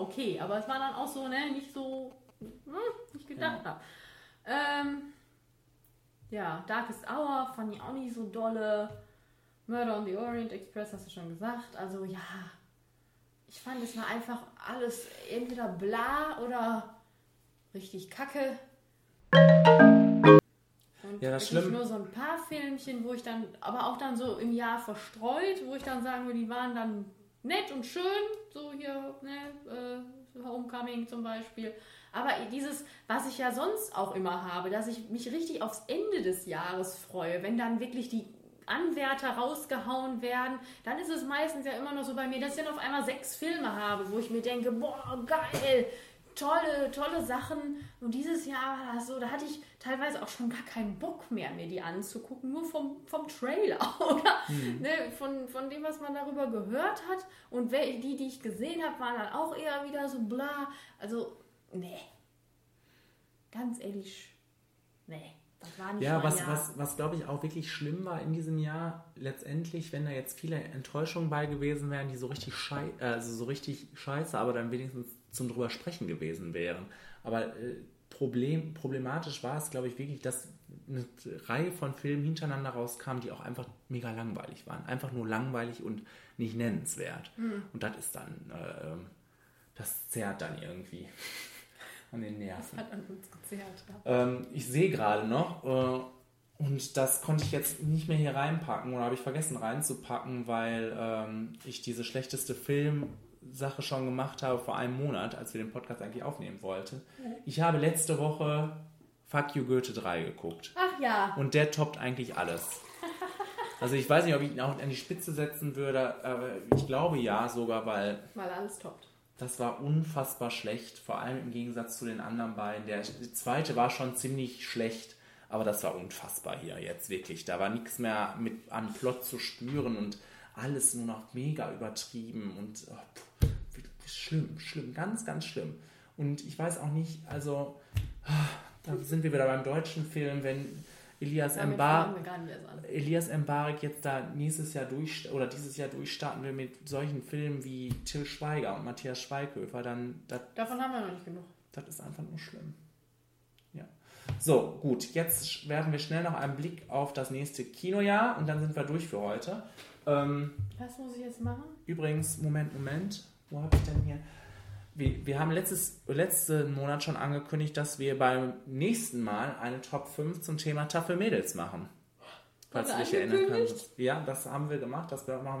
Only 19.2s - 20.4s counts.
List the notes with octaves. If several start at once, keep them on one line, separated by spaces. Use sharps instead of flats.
E3 C#5 D#5
D#5
A#4 D#5 A5 A#5
A3 C#4
D#3 D#4 G#4 C5 C#6